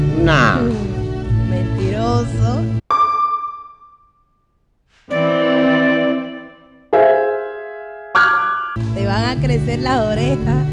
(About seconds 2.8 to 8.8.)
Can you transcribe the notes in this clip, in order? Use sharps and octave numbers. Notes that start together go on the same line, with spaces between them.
D6
E3 C4 D5
G#4 C5 E5 F5
D6 F6 F#6 G#6